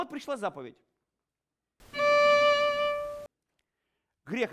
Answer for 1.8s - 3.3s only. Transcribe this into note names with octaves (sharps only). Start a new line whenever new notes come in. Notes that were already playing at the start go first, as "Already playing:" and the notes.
D5